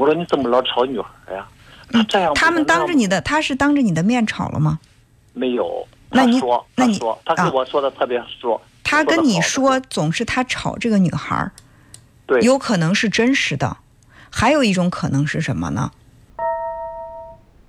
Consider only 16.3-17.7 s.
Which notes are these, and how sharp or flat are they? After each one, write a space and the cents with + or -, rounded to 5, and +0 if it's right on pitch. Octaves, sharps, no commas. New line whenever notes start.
E5 +0 A#5 +0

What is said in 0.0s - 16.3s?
我说你怎么老吵女孩呀？他这样，他们当着你的，他是当着你的面吵了吗？没有。那你那你他跟我说的特别说。他跟你说总是他吵这个女孩对，有可能是真实的。还有一种可能是什么呢？